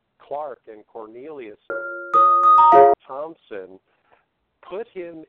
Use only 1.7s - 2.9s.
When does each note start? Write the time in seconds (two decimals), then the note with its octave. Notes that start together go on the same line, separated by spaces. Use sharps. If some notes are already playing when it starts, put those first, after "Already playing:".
Already playing: F4 A#4 C#5 F6
2.14 F4 A#4 C#5 D#6
2.43 D#6
2.58 A#5
2.72 F4 G#4 C#5 F5